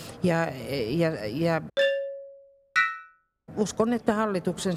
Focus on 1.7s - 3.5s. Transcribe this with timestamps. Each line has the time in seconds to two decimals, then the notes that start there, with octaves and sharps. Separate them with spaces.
1.77 C#5 A6 F7
2.76 E6 F#6 A#6 B6 D7 E7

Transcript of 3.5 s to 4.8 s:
uskon, että hallituksen